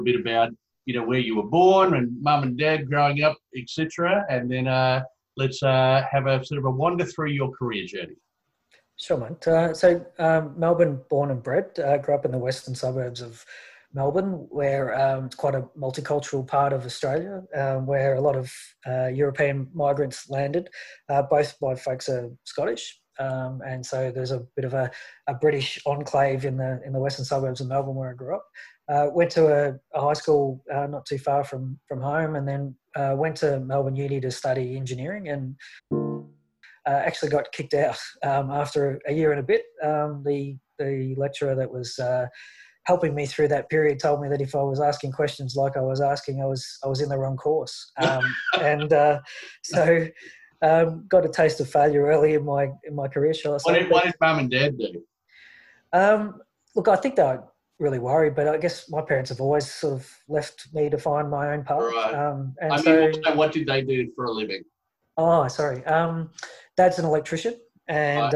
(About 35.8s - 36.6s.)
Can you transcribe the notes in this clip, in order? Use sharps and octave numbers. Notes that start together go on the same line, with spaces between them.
D3 A3 D4 F4 A#4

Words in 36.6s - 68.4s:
uh, actually got kicked out um, after a year and a bit. Um, the the lecturer that was uh, helping me through that period told me that if I was asking questions like I was asking, I was I was in the wrong course, um, and uh, so. Um, got a taste of failure early in my in my career. Shall I say? What did, what did mum and dad do? Um, look, I think they really worried. But I guess my parents have always sort of left me to find my own path. Right. Um, and I mean, so, what did they do for a living? Oh, sorry. Um, dad's an electrician, and right.